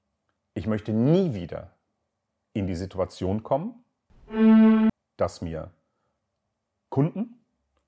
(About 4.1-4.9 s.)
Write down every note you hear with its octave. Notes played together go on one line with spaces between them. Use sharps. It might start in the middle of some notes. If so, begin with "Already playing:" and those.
A3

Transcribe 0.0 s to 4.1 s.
ich möchte nie wieder in die Situation kommen,